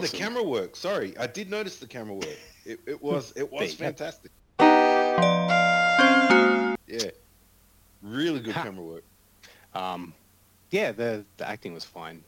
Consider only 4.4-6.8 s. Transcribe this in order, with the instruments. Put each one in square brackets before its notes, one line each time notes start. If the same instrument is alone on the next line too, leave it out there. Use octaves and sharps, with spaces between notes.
[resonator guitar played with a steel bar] B3 D#4 [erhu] G4
[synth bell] F3 D5
[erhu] F5
[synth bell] C4 C#4 C5
G#3 A#3 F#4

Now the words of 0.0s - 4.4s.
The camera work. Sorry, I did notice the camera work. It, it was it was fantastic.